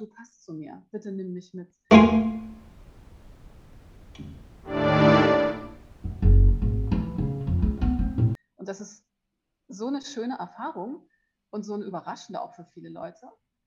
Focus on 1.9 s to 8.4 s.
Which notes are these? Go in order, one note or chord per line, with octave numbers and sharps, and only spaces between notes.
A3 A#3 F4 G#5 C6
D#2 A2 D4 D5
F#2
F#1
G#1
E3
C#3
F2
C#2
B3
C4
A2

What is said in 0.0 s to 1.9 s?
du passt zu mir, bitte nimm mich mit.